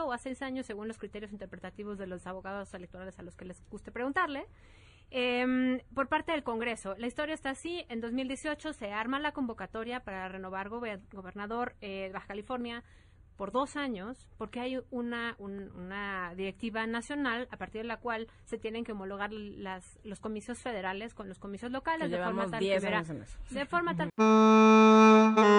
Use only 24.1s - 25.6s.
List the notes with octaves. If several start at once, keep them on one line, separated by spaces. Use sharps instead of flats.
A3
A3
G#3